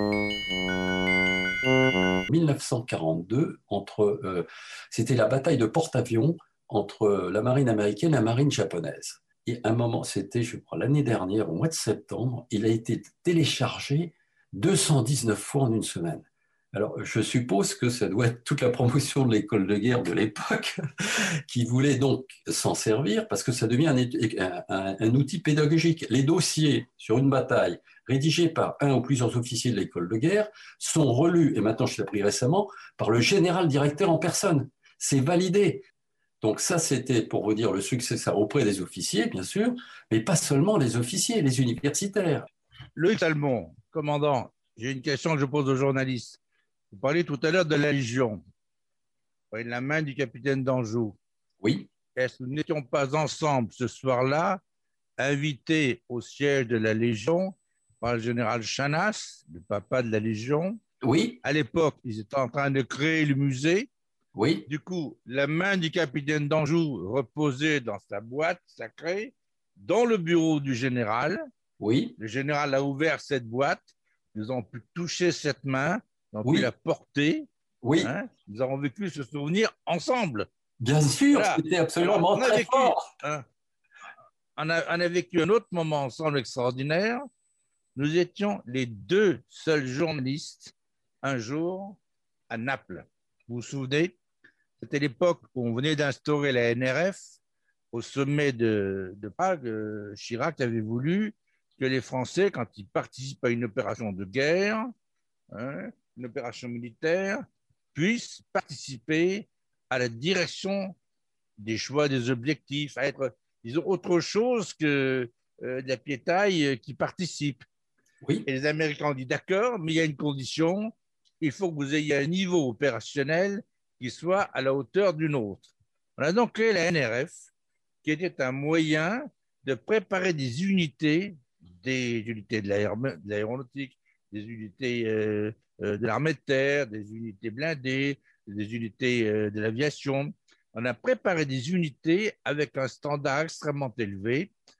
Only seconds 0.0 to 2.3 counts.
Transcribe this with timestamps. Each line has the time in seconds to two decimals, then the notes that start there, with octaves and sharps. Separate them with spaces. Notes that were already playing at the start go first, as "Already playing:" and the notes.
Already playing: G#2 A#6
0.12 C#7
0.30 F#7
0.50 F#2 F#7
0.69 F#6
0.88 F#6
1.07 C7
1.26 F#7
1.45 F#6
1.64 C3 F7
1.84 F#6
1.92 F#2
2.03 F#6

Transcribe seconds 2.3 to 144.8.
1942. Entre, euh, c'était la bataille de porte-avions entre la marine américaine et la marine japonaise. Et à un moment, c'était, je crois, l'année dernière, au mois de septembre, il a été téléchargé 219 fois en une semaine. Alors, je suppose que ça doit être toute la promotion de l'école de guerre de l'époque qui voulait donc s'en servir parce que ça devient un, outil pédagogique. Les dossiers sur une bataille rédigés par un ou plusieurs officiers de l'école de guerre sont relus, et maintenant je l'ai appris récemment, par le général directeur en personne. C'est validé. Donc ça, c'était pour vous dire le succès ça auprès des officiers, bien sûr, mais pas seulement les officiers, les universitaires. Louis Talmont, commandant, j'ai une question que je pose aux journalistes. Vous parliez tout à l'heure de la Légion. Vous la main du capitaine d'Anjou. Oui. Est-ce que nous n'étions pas ensemble ce soir-là, invités au siège de la Légion par le général Chanas, le papa de la Légion? Oui. À l'époque, ils étaient en train de créer le musée. Oui. Du coup, la main du capitaine d'Anjou reposait dans sa boîte sacrée, dans le bureau du général. Oui. Le général a ouvert cette boîte. Nous avons pu toucher cette main donc, oui. la portée. Oui. Hein, nous avons vécu ce souvenir ensemble. Bien sûr, c'était absolument on très vécu, fort. Hein, on, a, on a vécu un autre moment ensemble extraordinaire. Nous étions les deux seuls journalistes un jour à Naples. Vous vous souvenez? C'était l'époque où on venait d'instaurer la NRF au sommet de, de Prague. Euh, Chirac avait voulu que les Français, quand ils participent à une opération de guerre, hein, une opération militaire, puisse participer à la direction des choix des objectifs, à être, disons, autre chose que euh, de la piétaille qui participe. Oui. Et les Américains ont dit d'accord, mais il y a une condition, il faut que vous ayez un niveau opérationnel qui soit à la hauteur d'une autre. On a donc créé la NRF, qui était un moyen de préparer des unités, des unités de l'aéronautique, des unités euh, euh, de l'armée de terre, des unités blindées, des unités euh, de l'aviation. On a préparé des unités avec un standard extrêmement élevé.